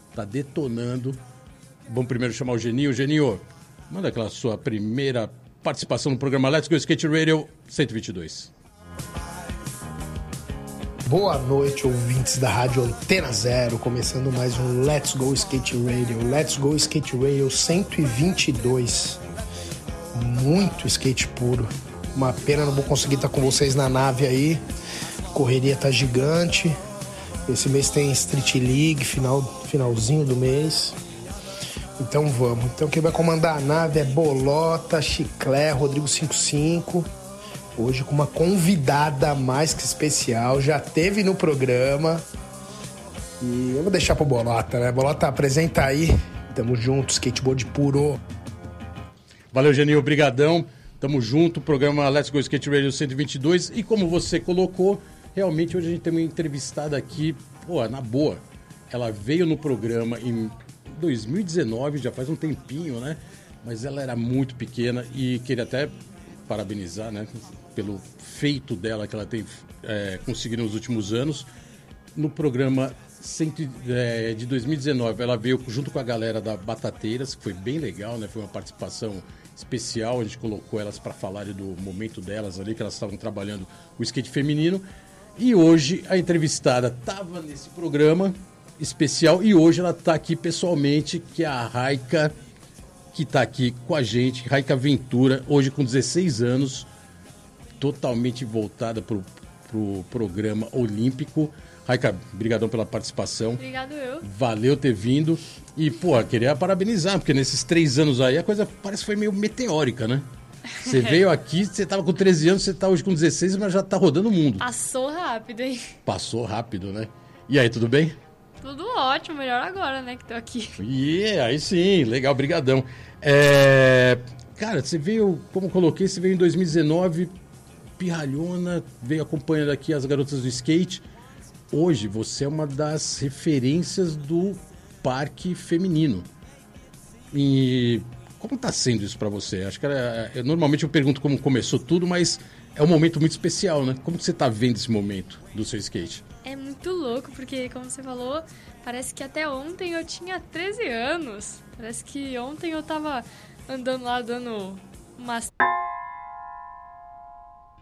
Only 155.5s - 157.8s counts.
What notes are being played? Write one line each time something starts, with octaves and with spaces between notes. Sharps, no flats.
F5 G#5 B5 C6 A6